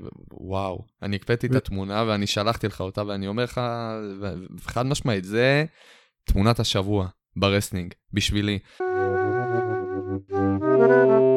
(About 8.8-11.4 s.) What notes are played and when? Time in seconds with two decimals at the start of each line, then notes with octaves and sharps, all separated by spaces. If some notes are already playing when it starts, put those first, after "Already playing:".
Already playing: F#4
8.89 G2
9.18 G#2
9.31 B2
9.45 A#2
9.60 A2
9.74 G2
9.88 G2
10.03 G2
10.31 G2 G4
10.59 C3 D#4
10.78 A#3
10.88 B3
11.07 A3